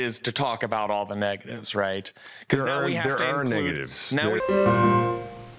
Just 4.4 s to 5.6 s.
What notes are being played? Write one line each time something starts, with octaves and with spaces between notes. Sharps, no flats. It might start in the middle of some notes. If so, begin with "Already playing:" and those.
Already playing: C5
G3
A#2
A#2